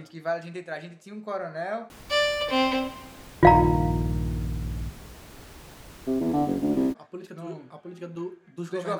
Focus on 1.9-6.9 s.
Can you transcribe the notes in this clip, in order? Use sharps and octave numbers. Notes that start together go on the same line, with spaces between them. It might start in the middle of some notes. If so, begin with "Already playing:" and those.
D5
C4
A#1 G2 D#3 F4 F5 A#5
C3
E2
D3
F#1
D2
C2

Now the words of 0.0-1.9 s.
Que, que vale a gente entrar. A gente tinha um coronel...